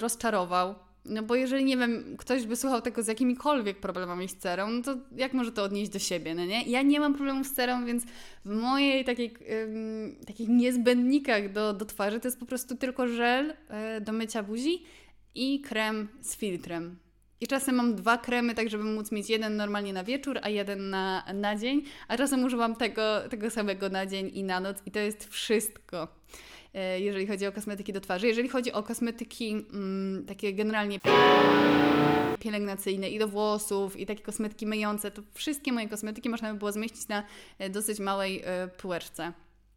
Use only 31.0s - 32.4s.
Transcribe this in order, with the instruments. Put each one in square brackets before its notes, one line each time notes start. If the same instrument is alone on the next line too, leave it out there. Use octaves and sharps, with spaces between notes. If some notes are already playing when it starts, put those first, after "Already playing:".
[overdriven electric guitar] A#2 D3 [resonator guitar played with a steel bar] B3 G#4 C#5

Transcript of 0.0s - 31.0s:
rozczarował. No bo jeżeli, nie wiem, ktoś by słuchał tego z jakimikolwiek problemami z cerą, no to jak może to odnieść do siebie, no nie? Ja nie mam problemów z cerą, więc w mojej takiej, ym, takich niezbędnikach do, do twarzy to jest po prostu tylko żel y, do mycia buzi i krem z filtrem. I czasem mam dwa kremy, tak żeby móc mieć jeden normalnie na wieczór, a jeden na, na dzień, a czasem używam tego, tego samego na dzień i na noc i to jest wszystko, e, jeżeli chodzi o kosmetyki do twarzy. Jeżeli chodzi o kosmetyki mm, takie generalnie